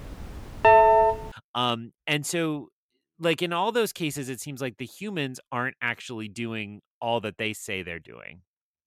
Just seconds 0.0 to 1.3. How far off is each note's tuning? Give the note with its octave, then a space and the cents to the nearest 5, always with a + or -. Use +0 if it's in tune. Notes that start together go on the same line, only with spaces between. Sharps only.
A4 -30 E5 +0 A5 +35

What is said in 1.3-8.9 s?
Um, and so, like in all those cases, it seems like the humans aren't actually doing all that they say they're doing.